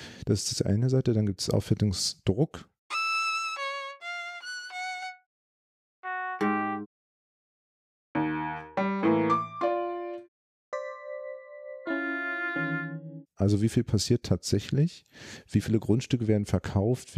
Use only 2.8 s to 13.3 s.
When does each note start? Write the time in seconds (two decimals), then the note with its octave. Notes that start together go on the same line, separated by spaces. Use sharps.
2.91 E6
3.59 C#5
4.02 F5
4.43 F#6
4.73 F#5
6.04 F#4
6.41 G#2 G4
8.15 D#2
8.77 G3
9.03 A2 E3 A#3
9.30 D6
9.61 F4 D5
10.73 C5 D5 B6
11.87 C#4 E4 F4
12.56 D#3 E3 C#4